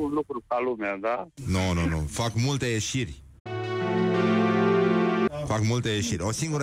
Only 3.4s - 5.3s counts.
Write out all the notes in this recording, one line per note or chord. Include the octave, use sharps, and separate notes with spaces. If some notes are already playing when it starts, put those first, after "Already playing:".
A2 F#4
F#4
F3 A3
F#4
A2 F4 G4
F3 A3